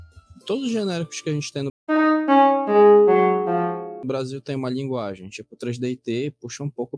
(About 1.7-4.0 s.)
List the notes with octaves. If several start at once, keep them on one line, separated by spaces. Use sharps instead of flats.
D#4
C#4
G#3
F#3
F3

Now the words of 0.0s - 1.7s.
todos os genéricos que a gente tem no